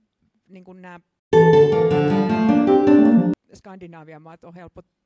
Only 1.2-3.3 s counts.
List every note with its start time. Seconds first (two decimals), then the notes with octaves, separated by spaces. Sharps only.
1.33 E3 A4
1.52 D3 A4
1.71 E3 A#3
1.91 D3 F3
2.10 F3 G3
2.29 F3 A3
2.48 A#3 D4
2.67 C4 G4
2.87 C4 D4
2.98 A3
3.05 A#3 D4
3.17 F3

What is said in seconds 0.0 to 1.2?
niin kuin nämä